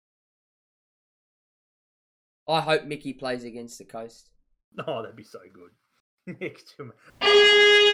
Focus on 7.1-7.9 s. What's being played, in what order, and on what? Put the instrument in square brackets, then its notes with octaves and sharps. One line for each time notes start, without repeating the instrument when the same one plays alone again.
[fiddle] G#4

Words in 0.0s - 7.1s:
I hope Mickey plays against the coast. oh, that'd be so good. Next to.